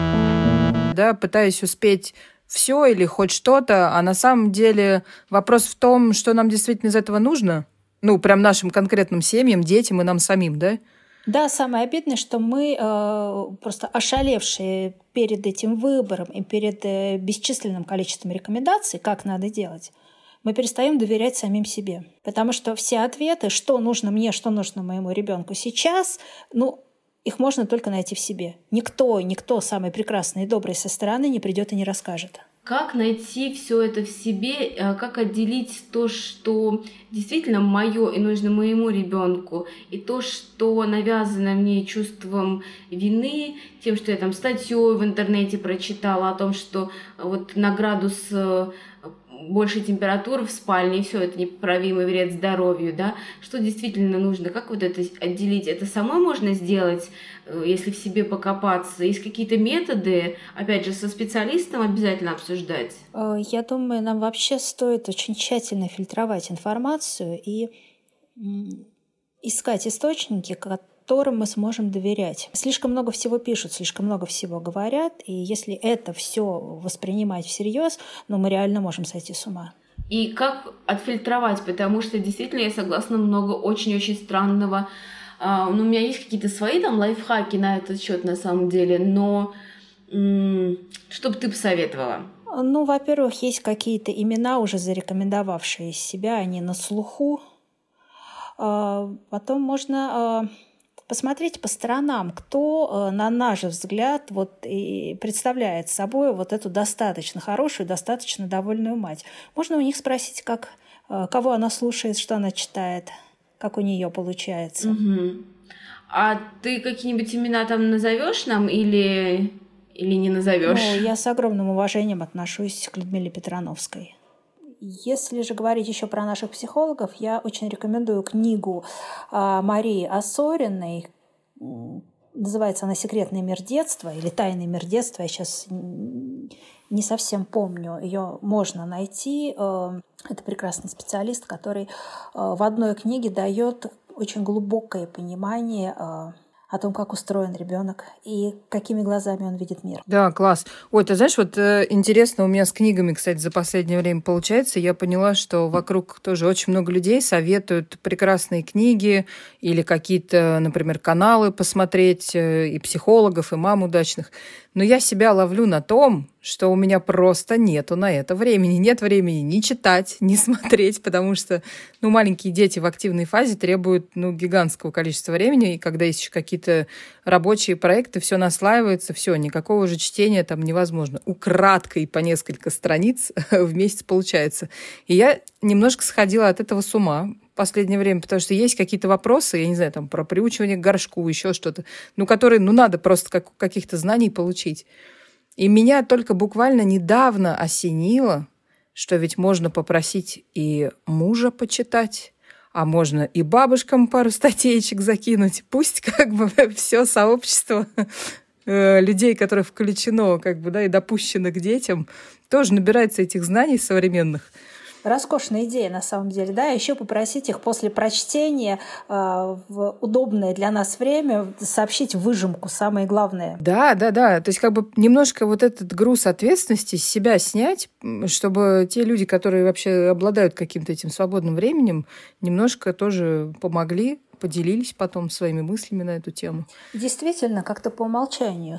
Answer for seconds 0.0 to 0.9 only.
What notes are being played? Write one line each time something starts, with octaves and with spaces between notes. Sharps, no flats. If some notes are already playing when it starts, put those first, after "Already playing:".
Already playing: E2 E3
A3
A#2
E3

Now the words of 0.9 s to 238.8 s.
да, пытаясь успеть все или хоть что-то, а на самом деле вопрос в том, что нам действительно из этого нужно. Ну, прям нашим конкретным семьям, детям и нам самим, да? Да, самое обидное, что мы э, просто ошалевшие перед этим выбором и перед э, бесчисленным количеством рекомендаций, как надо делать, мы перестаем доверять самим себе. Потому что все ответы, что нужно мне, что нужно моему ребенку сейчас, ну, их можно только найти в себе. Никто, никто самый прекрасный и добрый со стороны не придет и не расскажет. Как найти все это в себе, э, как отделить то, что действительно мое и нужно моему ребенку, и то, что навязано мне чувством вины, тем, что я там статью в интернете прочитала о том, что вот на градус э, больше температуры в спальне, и все, это непоправимый вред здоровью, да, что действительно нужно, как вот это отделить, это самой можно сделать, э, если в себе покопаться, есть какие-то методы, опять же, со специалистом обязательно обсуждать? Э, я думаю, нам вообще стоит очень тщательно фильтровать информацию и искать источники, которым мы сможем доверять. Слишком много всего пишут, слишком много всего говорят, и если это все воспринимать всерьез, ну, мы реально можем сойти с ума. И как отфильтровать, потому что действительно я согласна, много очень-очень странного. Uh, ну, у меня есть какие-то свои там лайфхаки на этот счет на самом деле, но что бы ты посоветовала? Ну, во-первых, есть какие-то имена, уже зарекомендовавшие себя, они на слуху. Uh, потом можно посмотреть по сторонам, кто, на наш взгляд, вот и представляет собой вот эту достаточно хорошую, достаточно довольную мать. Можно у них спросить, как, кого она слушает, что она читает, как у нее получается. Угу. А ты какие-нибудь имена там назовешь нам или, или не назовешь? Ну, я с огромным уважением отношусь к Людмиле Петрановской. Если же говорить еще про наших психологов, я очень рекомендую книгу а, Марии Осориной. Называется она «Секретный мир детства» или «Тайный мир детства». Я сейчас не совсем помню. Ее можно найти. Э, это прекрасный специалист, который э, в одной книге дает очень глубокое понимание э, о том, как устроен ребенок и какими глазами он видит мир. Да, класс. Ой, ты знаешь, вот э, интересно у меня с книгами, кстати, за последнее время получается. Я поняла, что вокруг тоже очень много людей советуют прекрасные книги или какие-то, например, каналы посмотреть, э, и психологов, и мам удачных. Но я себя ловлю на том, что у меня просто нету на это времени. Нет времени ни читать, ни смотреть, потому что ну, маленькие дети в активной фазе требуют ну, гигантского количества времени, и когда есть еще какие-то рабочие проекты, все наслаивается, все, никакого же чтения там невозможно. Украдкой по несколько страниц в месяц получается. И я немножко сходила от этого с ума, последнее время, потому что есть какие-то вопросы, я не знаю, там про приучивание к горшку, еще что-то, ну, которые, ну, надо просто как, каких-то знаний получить. И меня только буквально недавно осенило, что ведь можно попросить и мужа почитать, а можно и бабушкам пару статейчик закинуть. Пусть как бы все сообщество э, людей, которое включено, как бы, да, и допущено к детям, тоже набирается этих знаний современных– Роскошная идея, на самом деле, да, еще попросить их после прочтения э, в удобное для нас время сообщить выжимку, самое главное. Да, да, да, то есть как бы немножко вот этот груз ответственности с себя снять, чтобы те люди, которые вообще обладают каким-то этим свободным временем, немножко тоже помогли поделились потом своими мыслями на эту тему. Действительно, как-то по умолчанию